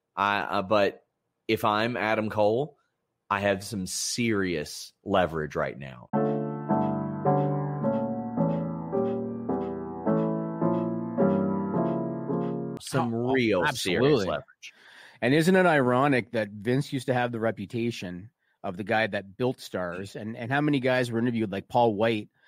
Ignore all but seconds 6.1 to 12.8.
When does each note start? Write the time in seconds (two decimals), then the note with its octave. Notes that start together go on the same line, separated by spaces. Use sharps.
6.13 D3 A3 C#4 F4 A4
6.69 G2 D3 A3 E4
7.25 D2 D3 G3 C#4
7.81 A#2 A3 C#4
8.37 E2 E3 A3 C#4
8.92 A#2 G3 C#4 G4
9.48 E2 E3 G3
10.06 E3 A3 C#4 E4 A4
10.61 A#2 F3 C#4 E4
11.17 G2 E3 G3 A#3 C#4
11.74 C#3 F3 A#3 E4
12.28 C#3 F3 A#3